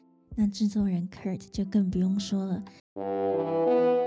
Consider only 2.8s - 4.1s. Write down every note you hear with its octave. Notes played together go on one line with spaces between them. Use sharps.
G2
E3
B3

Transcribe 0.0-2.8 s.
那制作人 Kurt 就更不用说了，